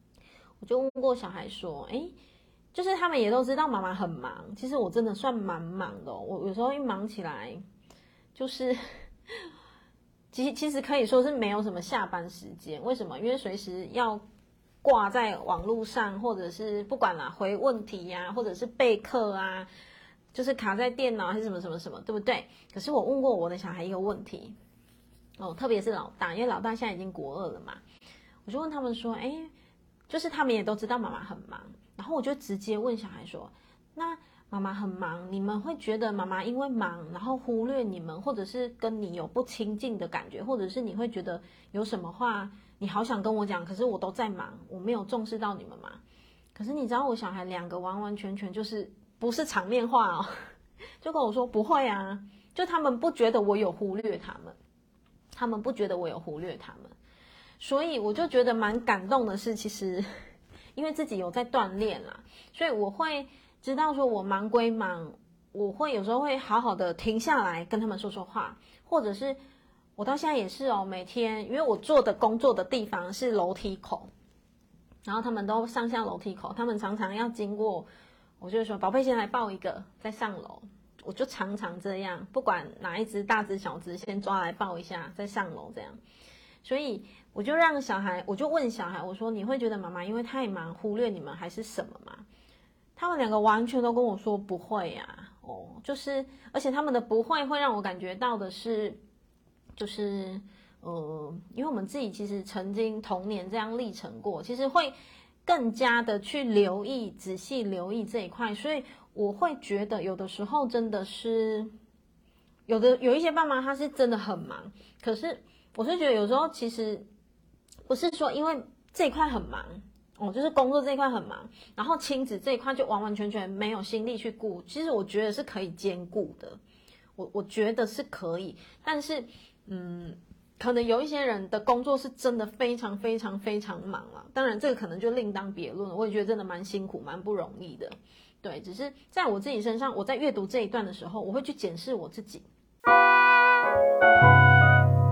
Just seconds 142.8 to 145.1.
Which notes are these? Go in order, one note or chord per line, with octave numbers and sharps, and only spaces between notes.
B3 F4 G4 B4 D6
G#3 C#5
A3 F4 C#5 F#5
G2 C3 B3 B4 G#5
D#5